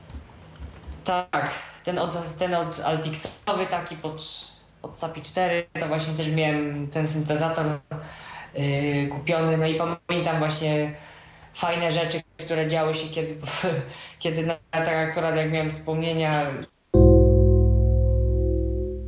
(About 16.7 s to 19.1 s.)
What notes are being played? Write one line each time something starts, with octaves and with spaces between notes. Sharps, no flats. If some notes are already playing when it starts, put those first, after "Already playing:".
B1 G#2 G#3 E4 F#4 C5